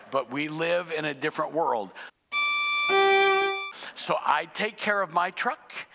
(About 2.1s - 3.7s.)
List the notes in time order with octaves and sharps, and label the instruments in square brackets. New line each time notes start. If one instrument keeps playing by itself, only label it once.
[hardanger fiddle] D6
[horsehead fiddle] G4